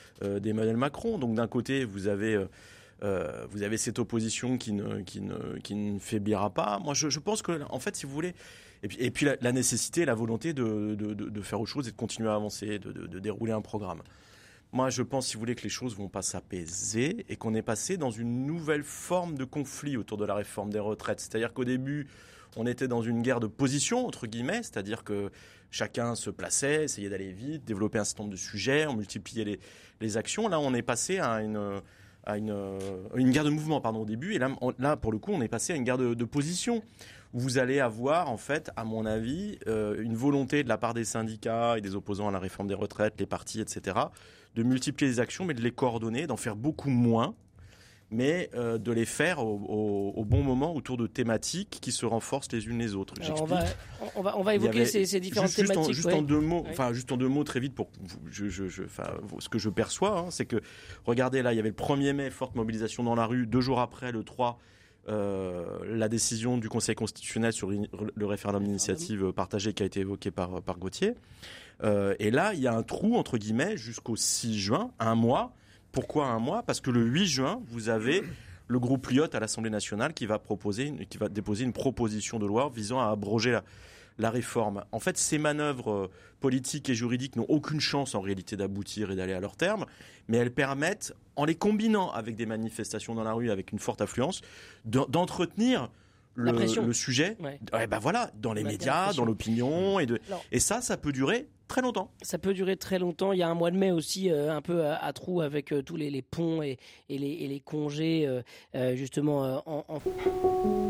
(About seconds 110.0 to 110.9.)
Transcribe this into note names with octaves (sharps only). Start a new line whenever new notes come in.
F#4
F#4
F#4
G#3